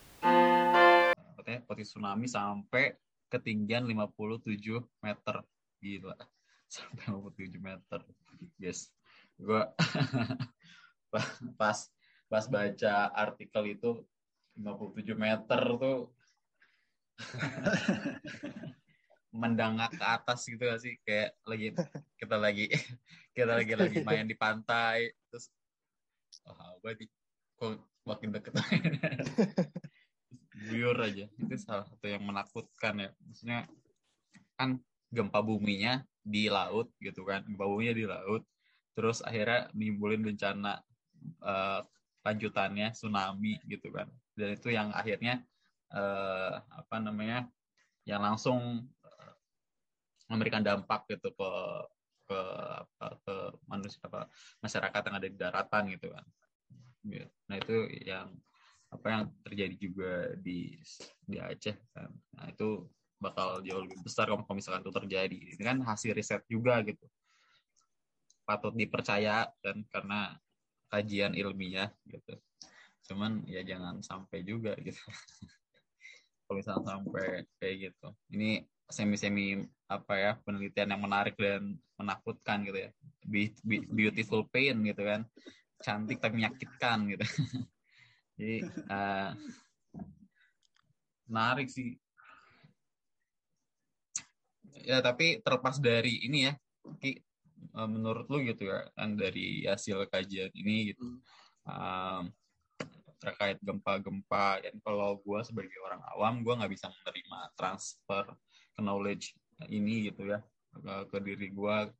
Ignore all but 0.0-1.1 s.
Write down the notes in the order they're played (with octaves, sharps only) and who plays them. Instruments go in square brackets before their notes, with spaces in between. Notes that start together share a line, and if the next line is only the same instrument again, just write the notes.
[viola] F3 B3 [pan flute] A5
[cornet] F4 [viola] C5 D5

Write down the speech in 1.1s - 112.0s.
Katanya potensi tsunami sampai ketinggian 57 meter. Gila sampai 57 meter. Yes gua pas pas baca artikel itu 57 meter tuh mendangak ke atas gitu gak sih? Kayak lagi kita lagi kita lagi lagi main di pantai terus oh apa nih kok makin deket. Buyur aja itu salah satu yang menakutkan ya. Maksudnya kan gempa buminya di laut gitu kan gempa buminya di laut terus akhirnya nimbulin bencana eh, lanjutannya tsunami gitu kan. Dan itu yang akhirnya eh, apa namanya yang langsung memberikan dampak gitu ke ke apa ke manusia apa masyarakat yang ada di daratan gitu kan. Gitu. nah itu yang apa yang terjadi juga di di Aceh kan. Nah itu bakal jauh lebih besar kalau misalkan itu terjadi. Ini kan hasil riset juga gitu. Patut dipercaya dan karena kajian ilmiah gitu. Cuman ya jangan sampai juga gitu. Kalau misalnya sampai kayak gitu. Ini semi semi apa ya penelitian yang menarik dan menakutkan gitu ya. Be- be- beautiful pain gitu kan. Cantik tapi menyakitkan gitu. Jadi eh, menarik sih. Ya tapi terlepas dari ini ya Ki, eh, menurut lu gitu ya kan dari hasil kajian ini gitu. Um, terkait gempa-gempa dan kalau gue sebagai orang awam gue nggak bisa menerima transfer knowledge ini gitu ya ke, ke diri gue